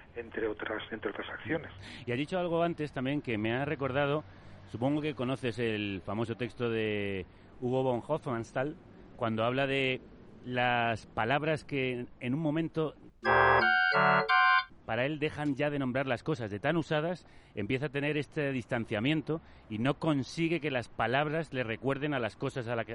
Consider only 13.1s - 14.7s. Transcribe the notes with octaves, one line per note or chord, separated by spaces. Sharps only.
D2 A#2 G4 C5 G#6
F#5 F6 G6
D3 F#3 E5 F6
F#5 C6 D6 F6 G6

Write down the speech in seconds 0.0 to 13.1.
entre otras entre otras acciones. Y has dicho algo antes también que me ha recordado, supongo que conoces el famoso texto de Hugo von Hofmannsthal, cuando habla de las palabras que en un momento